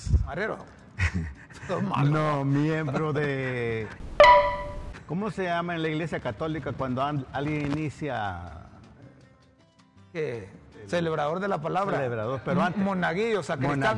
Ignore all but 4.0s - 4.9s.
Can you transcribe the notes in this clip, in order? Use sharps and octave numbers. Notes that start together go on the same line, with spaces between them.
D5 B5